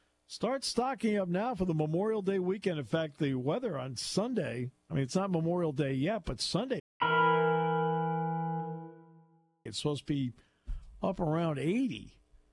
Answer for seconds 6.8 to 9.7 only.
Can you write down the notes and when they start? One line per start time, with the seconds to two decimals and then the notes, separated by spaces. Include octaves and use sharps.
7.02 E3 A#4 A#5 B5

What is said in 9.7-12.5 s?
it's supposed to be up around 80